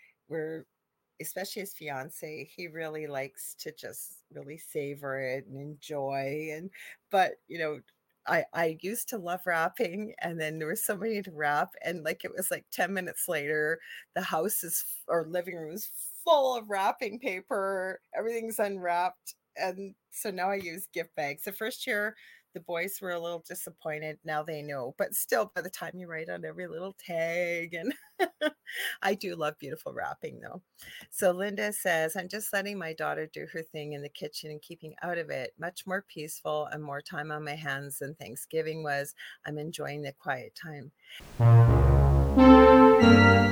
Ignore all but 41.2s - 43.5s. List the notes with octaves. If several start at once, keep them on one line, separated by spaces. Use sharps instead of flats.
A#2
C#2
C4 A4
G2 A#3 F6 B6